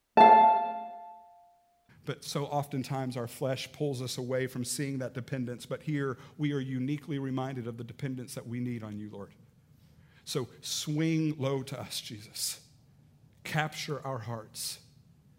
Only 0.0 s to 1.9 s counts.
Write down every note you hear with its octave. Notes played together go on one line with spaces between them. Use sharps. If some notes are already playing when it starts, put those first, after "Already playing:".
F5 A5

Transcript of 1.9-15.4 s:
But so oftentimes our flesh pulls us away from seeing that dependence. But here we are uniquely reminded of the dependence that we need on you, Lord. So swing low to us, Jesus. Capture our hearts.